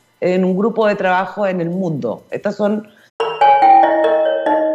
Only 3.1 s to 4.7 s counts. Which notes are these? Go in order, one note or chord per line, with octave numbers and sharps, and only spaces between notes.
A#4 B5
C#5 G#5
E4 G5
E4 D#5
A#4 D#5
C#5
D#4 D#5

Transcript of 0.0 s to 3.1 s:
en un grupo de trabajo en el mundo. Estas son